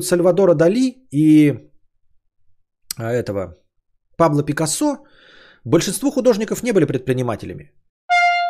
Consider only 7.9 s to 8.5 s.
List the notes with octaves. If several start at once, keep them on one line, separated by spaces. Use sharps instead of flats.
F5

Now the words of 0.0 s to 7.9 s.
Сальвадора Дали и а, этого Пабло Пикассо, большинство художников не были предпринимателями.